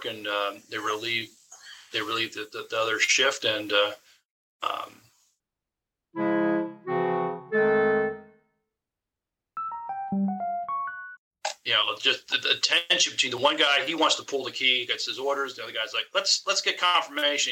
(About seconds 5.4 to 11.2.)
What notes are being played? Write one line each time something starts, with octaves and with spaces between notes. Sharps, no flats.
C#3 F3 G#3 E4
C#3 E3 F3 C4 F#4
F2 D#3 G#3 A3 A4
E6
A#5
G5
G3
F#5
F5
C#6
F#6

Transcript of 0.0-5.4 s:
and um, they relieve they relieve the, the, the other shift and. Uh, um,